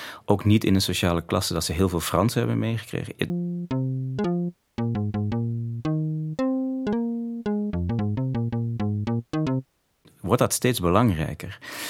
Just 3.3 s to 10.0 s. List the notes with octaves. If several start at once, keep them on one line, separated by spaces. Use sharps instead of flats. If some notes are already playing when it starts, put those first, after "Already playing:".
Already playing: F3
C3
G#3
F3
A#2
G#2
G#2
A#2
D#3
C4
G#3
A#3
G#3
F2
A#2
G#2
C3
A#2
A#2
G#2
A#2
D#3
C3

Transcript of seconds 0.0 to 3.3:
ook niet in een sociale klasse dat ze heel veel Frans hebben meegekregen,